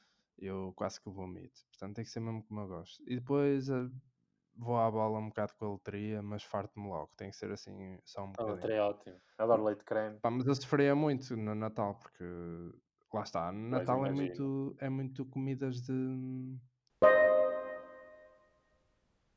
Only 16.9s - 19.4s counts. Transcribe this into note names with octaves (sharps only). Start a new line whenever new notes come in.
C5 D#5